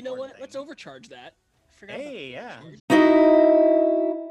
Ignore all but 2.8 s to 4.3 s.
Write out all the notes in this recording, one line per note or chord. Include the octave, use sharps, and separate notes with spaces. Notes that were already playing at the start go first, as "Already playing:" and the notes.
D#4 E4 F#4 D#5 E5